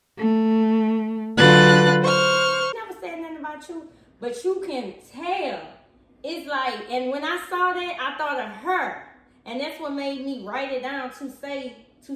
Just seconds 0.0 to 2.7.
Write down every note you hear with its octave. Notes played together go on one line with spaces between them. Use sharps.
A3
D3 F#3 F4 B4 F#6 A6
C5 C#6 F6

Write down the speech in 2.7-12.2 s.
never said nothing about you," but you can tell. It's like, and when I saw that, I thought of her, and that's what made me write it down to say to